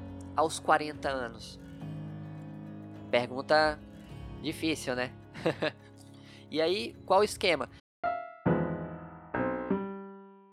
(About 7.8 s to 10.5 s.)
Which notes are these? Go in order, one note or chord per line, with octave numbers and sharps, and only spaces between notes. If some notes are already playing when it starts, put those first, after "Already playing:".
E5 F5
G#1 E2 F3 G#3 B4
B1 C4
G3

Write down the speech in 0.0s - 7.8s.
aos 40 anos? Pergunta difícil, né? e aí, qual o esquema?